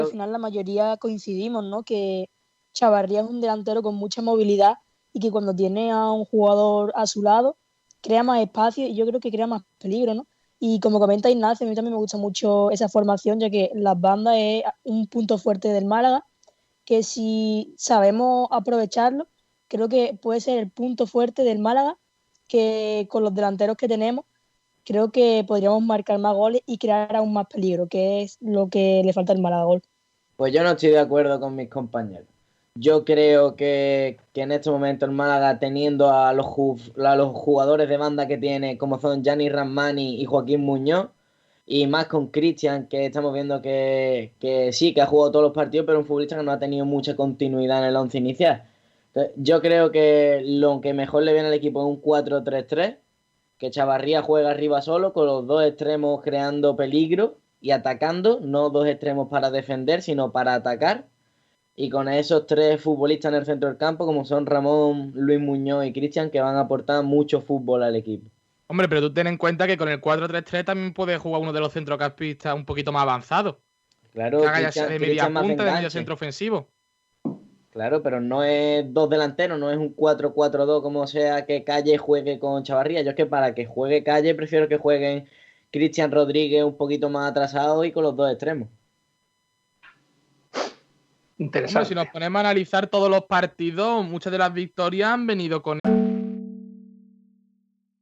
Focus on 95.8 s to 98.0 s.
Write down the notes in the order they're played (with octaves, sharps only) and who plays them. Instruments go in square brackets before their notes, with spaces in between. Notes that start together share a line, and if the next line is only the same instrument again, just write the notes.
[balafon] G3 A#3 A4